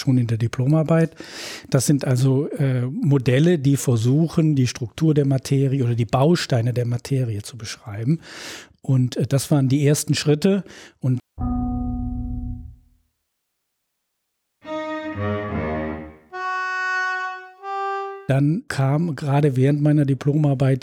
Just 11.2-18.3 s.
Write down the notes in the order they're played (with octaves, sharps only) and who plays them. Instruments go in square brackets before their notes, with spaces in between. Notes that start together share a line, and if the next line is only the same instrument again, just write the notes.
[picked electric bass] D#1 A1 B3
[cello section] D#4
G#2
D#2
[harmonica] F#4
G4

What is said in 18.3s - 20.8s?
dann kam gerade während meiner Diplomarbeit